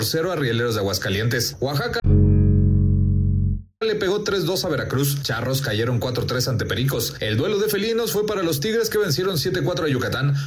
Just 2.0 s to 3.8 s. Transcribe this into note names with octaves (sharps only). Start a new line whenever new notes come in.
F#1 G#2